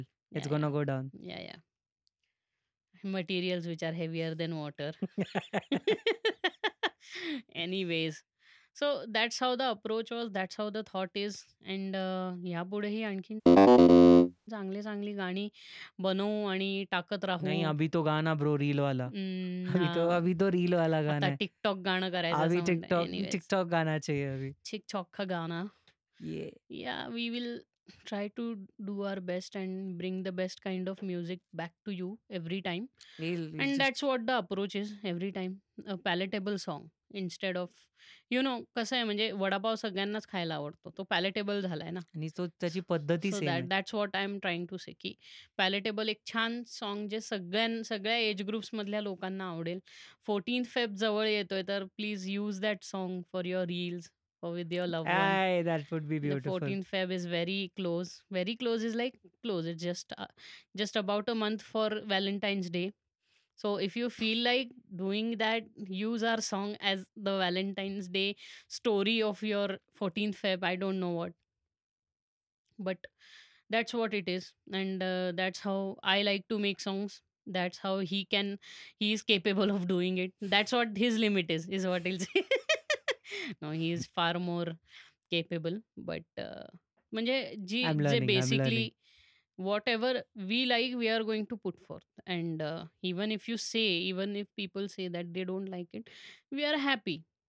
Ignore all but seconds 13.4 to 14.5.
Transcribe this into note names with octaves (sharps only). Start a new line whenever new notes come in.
F2
G2
B2
F2
F2